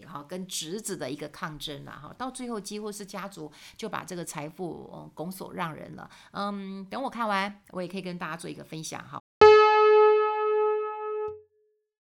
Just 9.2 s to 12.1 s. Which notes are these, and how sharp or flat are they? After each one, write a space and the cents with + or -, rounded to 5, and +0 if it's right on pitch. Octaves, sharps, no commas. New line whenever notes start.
G#4 +45